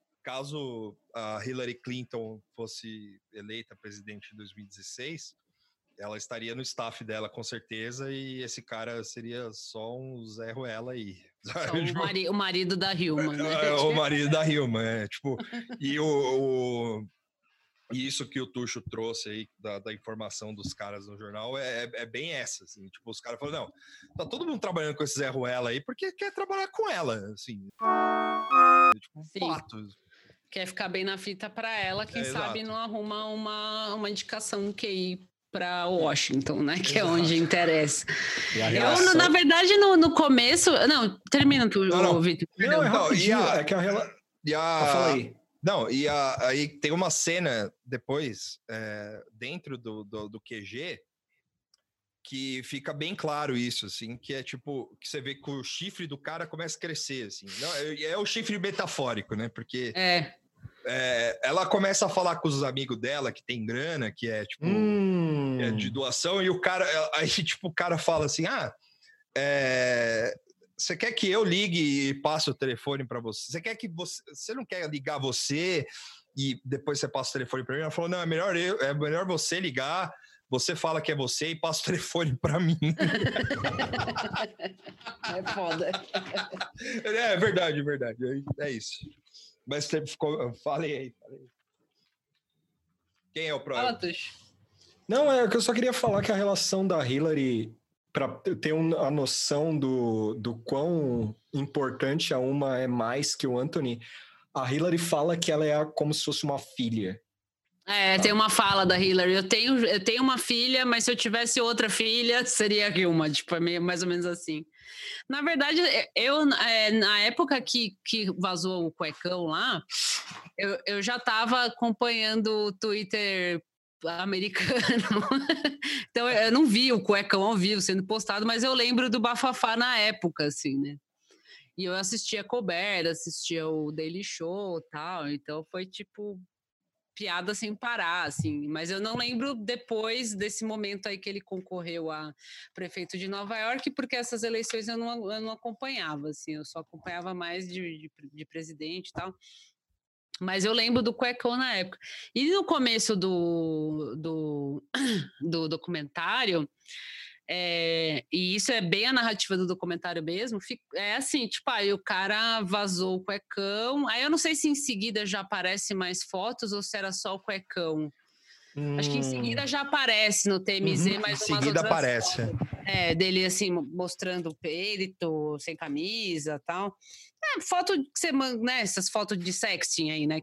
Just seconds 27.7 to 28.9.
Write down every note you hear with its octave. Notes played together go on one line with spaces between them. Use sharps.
A3 D#4 F#4 C#6
C4 F4 D#6